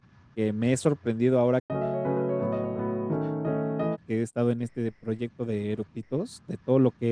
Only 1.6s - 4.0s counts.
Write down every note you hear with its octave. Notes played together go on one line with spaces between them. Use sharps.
C#3 F#3 A3 C#4 D#5
E5
C#5
C#3 F#3 A3 C#4 B4
B4
C#5
A2 F#3 B3 C#5
D#5
C#5
A2 F#3 B3
D#3 A3 C#4
D#3 A3 C#4 D#5
E3 A3 D#5